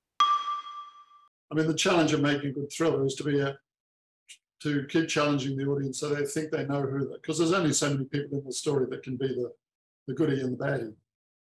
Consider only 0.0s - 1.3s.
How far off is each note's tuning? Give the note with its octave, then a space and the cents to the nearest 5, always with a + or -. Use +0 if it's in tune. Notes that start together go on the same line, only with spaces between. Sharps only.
D6 +0